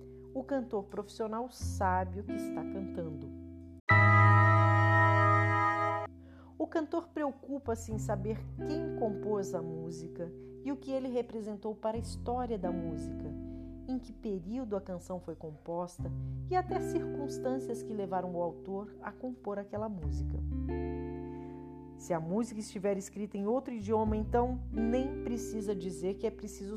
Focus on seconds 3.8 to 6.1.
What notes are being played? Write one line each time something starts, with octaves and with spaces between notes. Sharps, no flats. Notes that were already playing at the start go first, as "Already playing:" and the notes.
G#2 E4 G#4 D#5 E6 B6